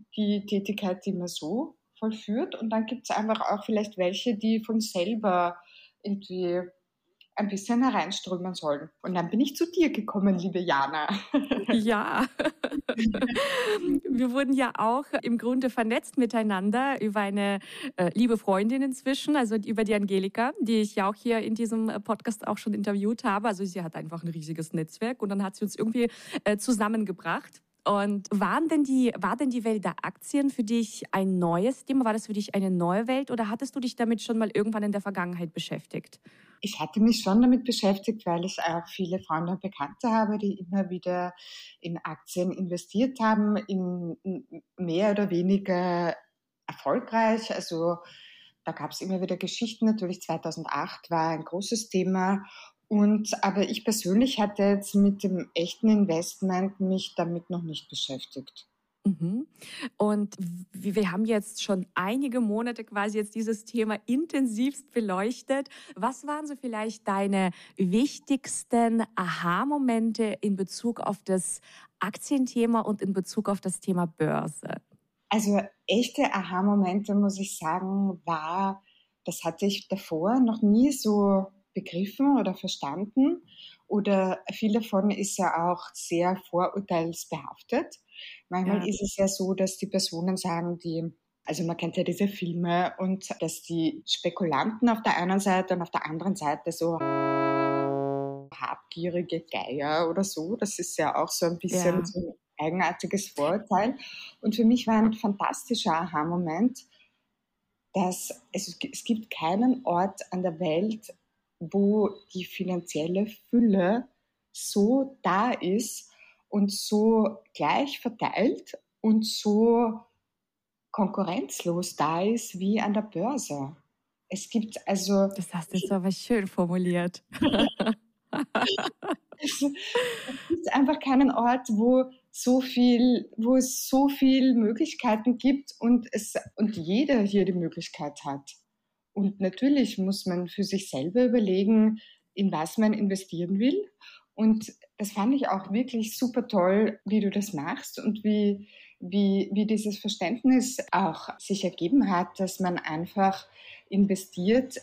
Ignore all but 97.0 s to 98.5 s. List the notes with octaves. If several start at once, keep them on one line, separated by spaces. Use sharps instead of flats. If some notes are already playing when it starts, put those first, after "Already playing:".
Already playing: C#3 E4